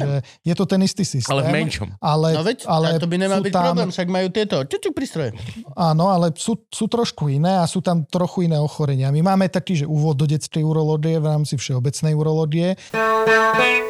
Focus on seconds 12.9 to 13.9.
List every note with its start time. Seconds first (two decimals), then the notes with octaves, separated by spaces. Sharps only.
12.94 A3
13.27 A3
13.54 A3
13.59 B3